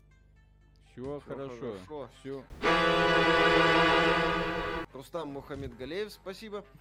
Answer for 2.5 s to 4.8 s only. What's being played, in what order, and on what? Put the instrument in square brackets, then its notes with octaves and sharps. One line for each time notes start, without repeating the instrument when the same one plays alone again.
[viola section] E3 F3 G#4 B4